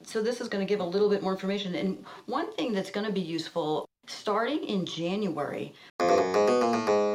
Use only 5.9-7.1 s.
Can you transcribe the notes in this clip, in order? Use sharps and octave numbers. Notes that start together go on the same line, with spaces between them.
F2
G2
F#2
G#2
B2
A#2
A2
G#2